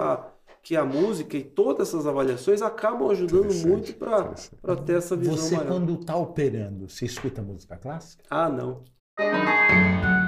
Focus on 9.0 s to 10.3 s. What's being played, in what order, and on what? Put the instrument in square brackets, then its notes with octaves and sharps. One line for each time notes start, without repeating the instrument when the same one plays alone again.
[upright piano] G#3 D4 [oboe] D#5
[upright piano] F#2 D#3 B5 [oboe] D#4
[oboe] G#4 [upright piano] G#5 A5 C#6
[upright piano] A1 A3 C#7 [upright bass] F#2
[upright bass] D3 F#3 [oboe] F#5